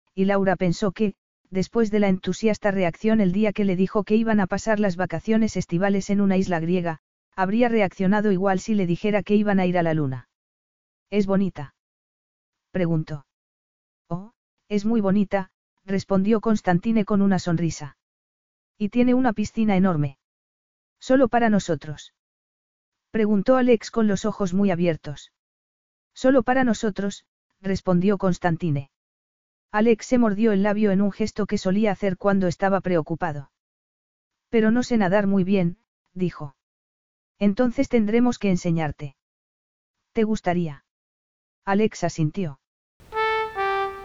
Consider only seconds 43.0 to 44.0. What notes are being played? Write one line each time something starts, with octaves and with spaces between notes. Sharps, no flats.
A4
G4